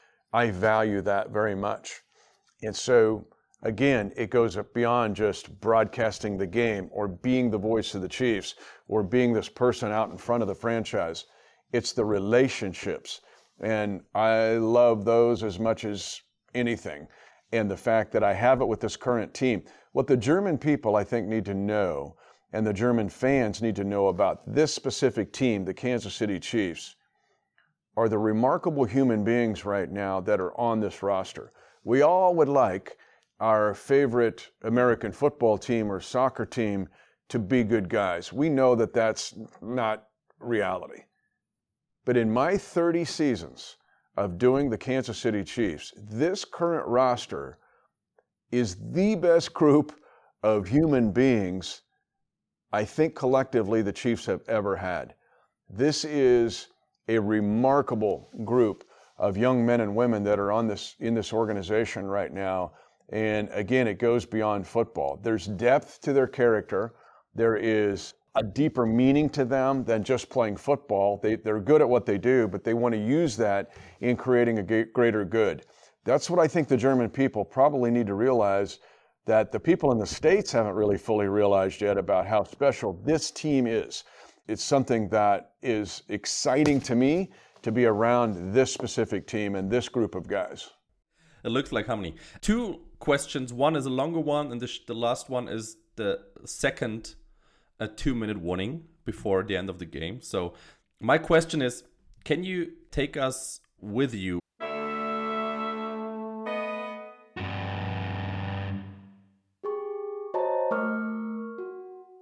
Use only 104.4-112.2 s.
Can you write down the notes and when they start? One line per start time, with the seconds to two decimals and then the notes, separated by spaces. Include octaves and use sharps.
104.61 D2 D3 A3 E5
106.45 B3 D#5
107.37 G2 F#4
109.64 G4 G#4 C#6
110.34 F#4 C5 C#5 D#5 A5 A#5
110.71 A3 A#4 C#6 F6
111.58 F#4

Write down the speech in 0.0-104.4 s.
I value that very much. And so, again, it goes beyond just broadcasting the game or being the voice of the Chiefs or being this person out in front of the franchise. It's the relationships. And I love those as much as anything. And the fact that I have it with this current team. What the German people, I think, need to know and the German fans need to know about this specific team, the Kansas City Chiefs, are the remarkable human beings right now that are on this roster. We all would like our favorite American football team or soccer team to be good guys. We know that that's not reality. But in my 30 seasons of doing the Kansas City Chiefs, this current roster is the best group of human beings I think collectively the Chiefs have ever had. This is a remarkable group of young men and women that are on this, in this organization right now. And again, it goes beyond football. There's depth to their character. There is a deeper meaning to them than just playing football. They, they're good at what they do, but they want to use that in creating a greater good. That's what I think the German people probably need to realize that the people in the States haven't really fully realized yet about how special this team is. It's something that is exciting to me to be around this specific team and this group of guys. It looks like how many? Two questions. One is a longer one, and the, the last one is the second a two minute warning before the end of the game. So, my question is can you take us with you?